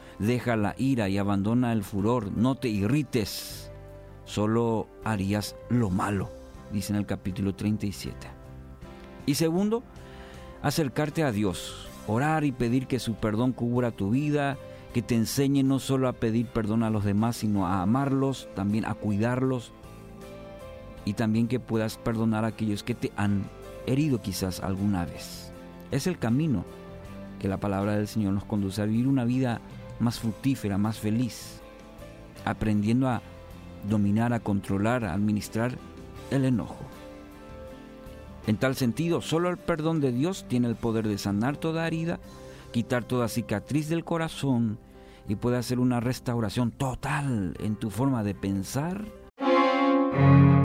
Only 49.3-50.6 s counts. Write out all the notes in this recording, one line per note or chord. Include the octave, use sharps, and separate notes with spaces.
C4 C#4 F4
F#2 C#3 F3 G#3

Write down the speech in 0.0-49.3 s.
Deja la ira y abandona el furor, no te irrites, solo harías lo malo, dice en el capítulo 37. Y segundo, acercarte a Dios, orar y pedir que su perdón cubra tu vida, que te enseñe no solo a pedir perdón a los demás, sino a amarlos, también a cuidarlos y también que puedas perdonar a aquellos que te han herido quizás alguna vez. Es el camino que la palabra del Señor nos conduce a vivir una vida más fructífera, más feliz, aprendiendo a dominar, a controlar, a administrar el enojo. En tal sentido, solo el perdón de Dios tiene el poder de sanar toda herida, quitar toda cicatriz del corazón y puede hacer una restauración total en tu forma de pensar